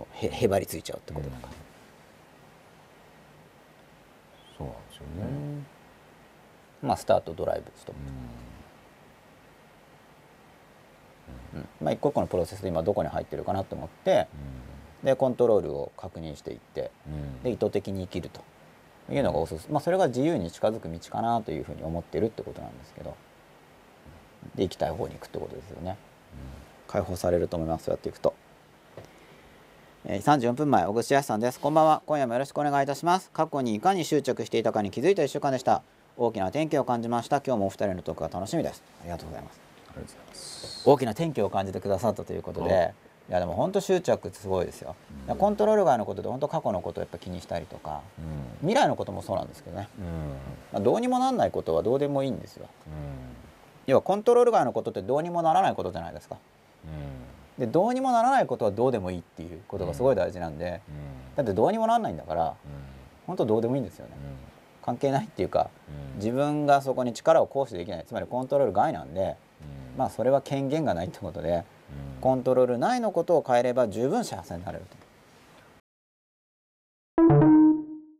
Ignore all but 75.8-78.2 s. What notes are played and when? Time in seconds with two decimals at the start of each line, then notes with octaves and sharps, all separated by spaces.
77.18 E4
77.30 D3
77.41 D#4